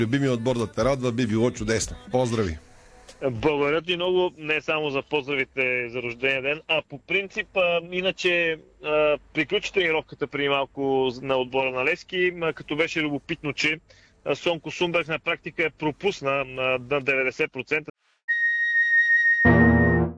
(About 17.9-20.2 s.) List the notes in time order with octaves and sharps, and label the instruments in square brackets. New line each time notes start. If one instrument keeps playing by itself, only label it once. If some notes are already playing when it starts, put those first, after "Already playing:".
[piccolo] A#6
[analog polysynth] E2 A#2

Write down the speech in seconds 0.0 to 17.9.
любимия отбор да те радва, би било чудесно. Поздрави! Благодаря ти много, не само за поздравите за рождения ден, а по принцип, а, иначе а, приключи тренировката преди малко на отбора на Лески, а, като беше любопитно, че Сонко Сумберг на практика е пропусна на 90%,